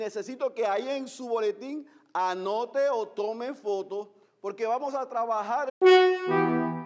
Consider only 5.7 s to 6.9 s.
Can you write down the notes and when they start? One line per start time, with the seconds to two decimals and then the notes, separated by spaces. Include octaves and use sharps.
5.81 F#4
6.27 E3 B3 G4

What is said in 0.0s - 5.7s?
necesito que ahí en su boletín anote o tome fotos, porque vamos a trabajar